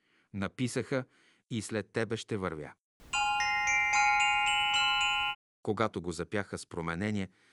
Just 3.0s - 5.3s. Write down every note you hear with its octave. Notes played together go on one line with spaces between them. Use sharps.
G#5 C6 F6 D#7 F7
A#6 C7
C7 D7
G#5 C6 F6 C#7 D#7
D#7 F7
E7 F#7
C6 F6 E7 F#7
D#7 F7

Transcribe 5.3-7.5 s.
Когато го запяха с променение,